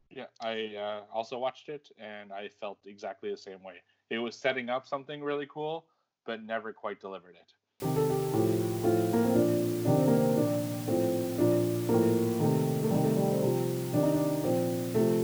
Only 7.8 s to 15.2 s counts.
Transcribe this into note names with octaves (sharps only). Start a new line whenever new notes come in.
C3 D#3 G4
A4
G4
A2 F3 G4
A2 F3 F4
A#3
C4
A#2 F3 D4
C3 D#3 D4
C4
A#3
C4
A#2 F3 D4
A2 F3 C4
A#2 F3 D4
F3 A#3
A2
C3 D#3 A3
A3
C3 D#3 G3
A3
G3
C4
C3 F3
C3 D#3 D4
D#4
D4
A#2 F3 C4
C3 F3 A3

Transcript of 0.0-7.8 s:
Yeah, I uh, also watched it and I felt exactly the same way. It was setting up something really cool, but never quite delivered it.